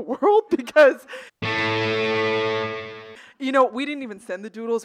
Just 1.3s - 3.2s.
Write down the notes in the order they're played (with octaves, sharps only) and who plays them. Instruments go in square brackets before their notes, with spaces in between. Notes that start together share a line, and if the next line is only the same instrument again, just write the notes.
[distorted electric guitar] A2 A3